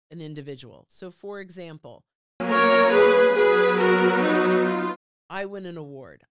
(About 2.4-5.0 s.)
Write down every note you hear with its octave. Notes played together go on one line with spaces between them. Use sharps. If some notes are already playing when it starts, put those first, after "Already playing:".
Already playing: F#3 A#3 C#4
A#4 C#5
G#4 B4
F#3 B3 G#4 B4
F#4 A#4
D#4 F#4
F4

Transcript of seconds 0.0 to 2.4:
an individual. So for example,